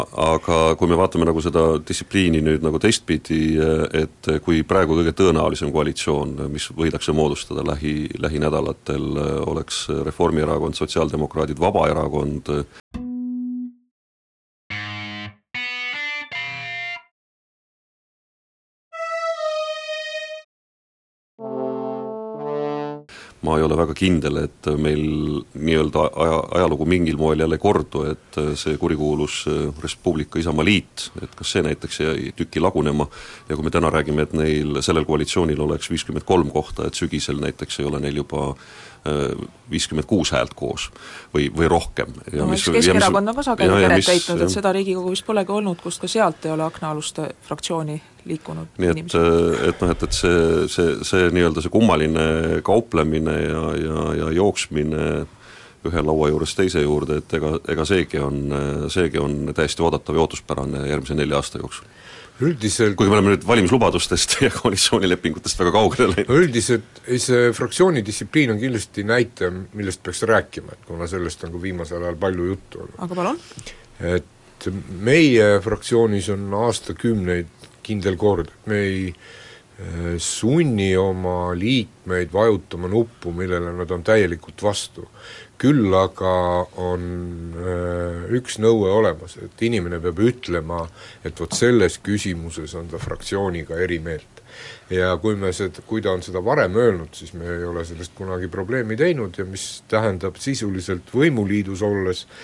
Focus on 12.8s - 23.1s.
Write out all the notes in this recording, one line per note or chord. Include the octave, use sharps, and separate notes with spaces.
B3
G#2
B3
D4
F5 B5
E5
D#5
D#5
C3 A3
D3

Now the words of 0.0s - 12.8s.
aga kui me vaatame nagu seda distsipliini nüüd nagu teistpidi, et kui praegu kõige tõenäolisem koalitsioon, mis võidakse moodustada lähi, lähinädalatel, oleks Reformierakond, Sotsiaaldemokraadid, Vabaerakond,